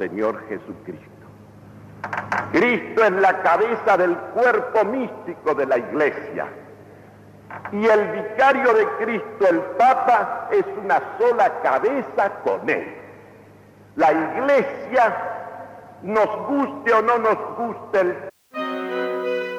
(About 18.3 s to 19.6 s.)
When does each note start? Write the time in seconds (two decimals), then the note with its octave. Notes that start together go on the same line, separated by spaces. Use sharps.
18.55 F#3 C4 D#5
18.89 B4
19.23 B4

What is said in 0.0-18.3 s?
Señor Jesucristo. Cristo es la cabeza del cuerpo místico de la iglesia y el vicario de Cristo, el Papa, es una sola cabeza con él. La iglesia, nos guste o no nos guste el